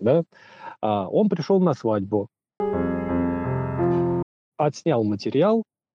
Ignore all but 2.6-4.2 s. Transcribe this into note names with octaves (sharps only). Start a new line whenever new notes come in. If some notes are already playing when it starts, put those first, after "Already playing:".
Already playing: G3 G#4
F2
F2
C3
F3